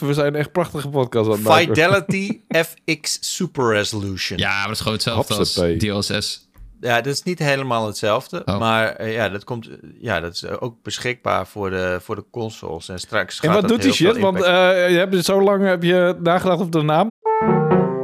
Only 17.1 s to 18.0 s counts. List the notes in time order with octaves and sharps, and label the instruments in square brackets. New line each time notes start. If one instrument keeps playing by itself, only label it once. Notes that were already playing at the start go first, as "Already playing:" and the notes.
[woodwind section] A4
[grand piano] A3
[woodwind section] D#3 [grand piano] F#3
[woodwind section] C3 [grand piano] F#3